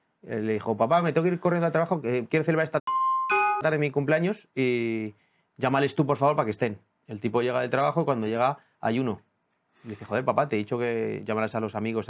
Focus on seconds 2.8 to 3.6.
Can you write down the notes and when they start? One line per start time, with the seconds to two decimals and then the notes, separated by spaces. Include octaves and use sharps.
2.87 C6
3.30 G4 G#5 D#6 F#6 D#7